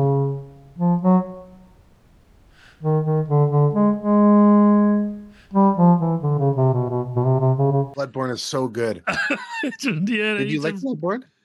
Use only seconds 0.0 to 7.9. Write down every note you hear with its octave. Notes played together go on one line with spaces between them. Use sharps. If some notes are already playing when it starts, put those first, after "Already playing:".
Already playing: C#3
F3
F#3
D#3
D#3
D3
D3
G#3
G#3
G3
F3
E3
D3
C#3
C3
B2
B2
B2
C3
C3
C#3
C#3